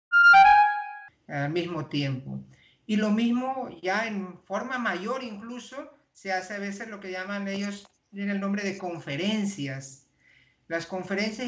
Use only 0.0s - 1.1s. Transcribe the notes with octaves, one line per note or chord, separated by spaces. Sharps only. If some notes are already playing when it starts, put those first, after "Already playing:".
F6
F6
G5
G#5